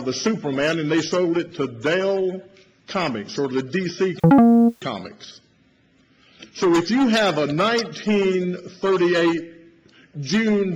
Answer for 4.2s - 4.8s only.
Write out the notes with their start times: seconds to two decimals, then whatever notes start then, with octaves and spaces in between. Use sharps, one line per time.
4.24 E3
4.31 C#4
4.38 A#3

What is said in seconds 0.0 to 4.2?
the Superman and they sold it to Dell Comics or the DC